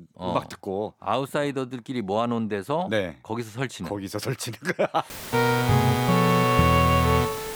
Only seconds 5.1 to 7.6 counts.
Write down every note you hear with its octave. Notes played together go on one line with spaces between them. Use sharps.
B2 A#4
G2 C3 A3 G#4
F3 A4 C#5
E2 E3
A4